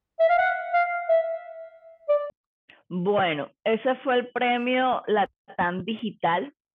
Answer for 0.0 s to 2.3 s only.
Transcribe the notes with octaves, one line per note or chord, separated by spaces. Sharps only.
E5
F5
F#5
F5
E5
D5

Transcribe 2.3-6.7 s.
Bueno, ese fue el premio Latam Digital,